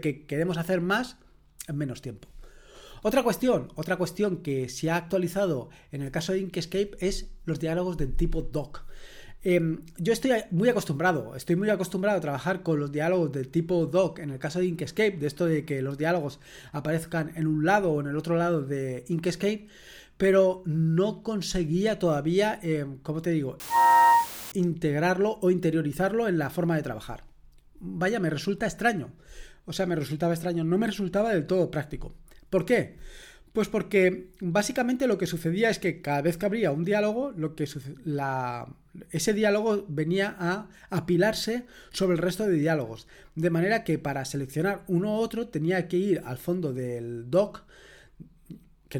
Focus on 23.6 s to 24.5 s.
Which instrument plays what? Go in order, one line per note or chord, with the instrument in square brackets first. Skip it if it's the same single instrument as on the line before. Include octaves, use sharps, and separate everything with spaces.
[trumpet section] C4 F4 A#5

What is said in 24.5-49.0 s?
integrarlo o interiorizarlo en la forma de trabajar. Vaya, me resulta extraño. O sea, me resultaba extraño, no me resultaba del todo práctico. ¿Por qué? Pues porque básicamente lo que sucedía es que cada vez que abría un diálogo, lo que la, ese diálogo venía a apilarse sobre el resto de diálogos. De manera que para seleccionar uno u otro tenía que ir al fondo del doc, que